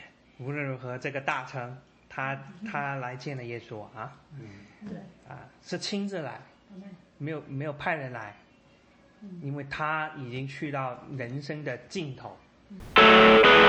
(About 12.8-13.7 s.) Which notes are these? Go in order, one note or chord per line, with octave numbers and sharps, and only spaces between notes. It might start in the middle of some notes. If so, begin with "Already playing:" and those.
F#3 A3 A4 C#5
A2 G#4 B4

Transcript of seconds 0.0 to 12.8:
无论如何，这个大臣他他来见了耶稣啊。嗯，对，啊，是亲自来，没有没有派人来，因为他已经去到人生的尽头，